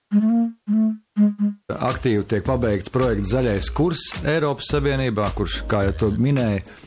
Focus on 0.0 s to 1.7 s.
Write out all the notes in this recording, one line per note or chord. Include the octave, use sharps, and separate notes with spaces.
G#3
A3
A#3
G#3
A3
G#3
G#3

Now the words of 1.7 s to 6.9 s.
aktīvi tiek pabeigts projekts Zaļais kurs Eiropas Savienībā, kurš, kā jau to minēja,